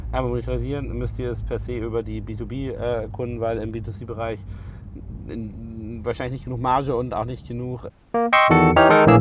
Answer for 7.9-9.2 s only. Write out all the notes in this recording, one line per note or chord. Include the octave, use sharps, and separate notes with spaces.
A#3
D#5 G5 C6 C#6 E6
E2 D#3 F#4 A4 C#7
E3 D#4 G4 C#5 F6
D#3 G#3 D#4 A4 A#4
A#1 A2 E3 A#3 G#4 E6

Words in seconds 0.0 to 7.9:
Aber monetarisieren müsst ihr es per se über die B2B-Kunden, weil im B2C-Bereich wahrscheinlich nicht genug Marge und auch nicht genug...